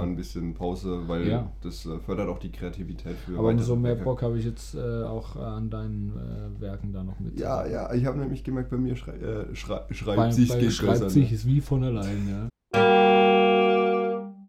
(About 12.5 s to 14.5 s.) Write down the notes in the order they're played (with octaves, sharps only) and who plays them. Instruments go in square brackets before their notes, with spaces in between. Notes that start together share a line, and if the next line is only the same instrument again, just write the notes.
[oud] G3 [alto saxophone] A#3 [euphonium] F#4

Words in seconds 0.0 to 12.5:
ein bisschen Pause, weil Ja. das äh, fördert auch die Kreativität für aber umso mehr. Bock habe ich jetzt äh, auch äh, an deinen äh, Werken da noch mit. Ja, ja, ich habe nämlich gemerkt, bei mir schrei äh, schrei schreibt Bei, sich bei geht schreibt besser, sich ne? ist wie von allein, ja.